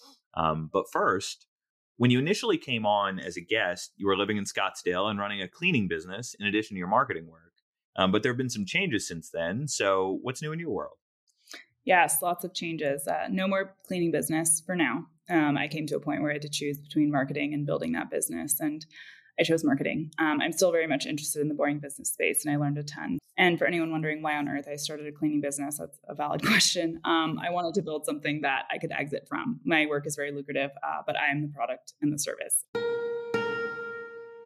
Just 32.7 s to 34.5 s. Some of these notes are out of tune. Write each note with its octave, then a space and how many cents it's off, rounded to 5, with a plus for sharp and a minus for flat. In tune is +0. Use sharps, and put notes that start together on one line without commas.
A#4 +15
A#4 -5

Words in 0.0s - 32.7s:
Um, but first, when you initially came on as a guest, you were living in Scottsdale and running a cleaning business in addition to your marketing work. Um, but there have been some changes since then. So, what's new in your world? Yes, lots of changes. Uh, no more cleaning business for now. Um, I came to a point where I had to choose between marketing and building that business. And I chose marketing. Um, I'm still very much interested in the boring business space, and I learned a ton. And for anyone wondering why on earth I started a cleaning business, that's a valid question. Um, I wanted to build something that I could exit from. My work is very lucrative, uh, but I am the product and the service.